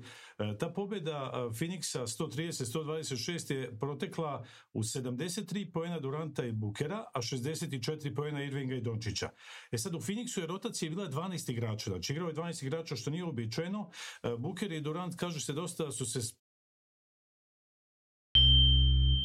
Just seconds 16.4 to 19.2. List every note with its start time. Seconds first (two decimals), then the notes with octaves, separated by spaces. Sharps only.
18.35 C2 G7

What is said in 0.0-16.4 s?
uh, ta pobjeda uh, Phoenixa 130-126 je protekla u 73 poena Duranta i Bukera, a 64 poena Irvinga i Dončića. E sad u Phoenixu je rotacija bila 12 igrača, znači igrao je 12 igrača što nije uobičajeno. Buker i Durant kažu se dosta su se